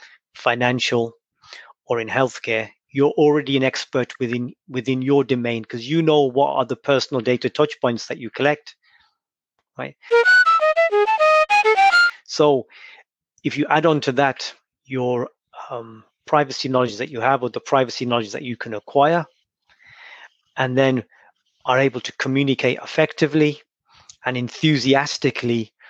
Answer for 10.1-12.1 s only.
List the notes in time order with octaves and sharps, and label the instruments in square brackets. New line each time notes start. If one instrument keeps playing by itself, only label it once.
[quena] A#4
F#6
E6
D#5
E5
G#4
A5
D#5
G#5
A4
G5
F6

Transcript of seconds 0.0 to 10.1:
financial, or in healthcare. You're already an expert within within your domain because you know what are the personal data touch points that you collect. Right.